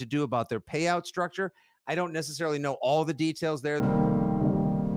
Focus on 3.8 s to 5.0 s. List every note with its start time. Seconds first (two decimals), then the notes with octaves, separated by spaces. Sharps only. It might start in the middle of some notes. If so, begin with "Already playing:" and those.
Already playing: F2 C3 D#3 G3 A#3
3.99 F2
4.40 C3 D#3 G3 A#3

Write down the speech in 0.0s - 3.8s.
to do about their payout structure, I don't necessarily know all the details there.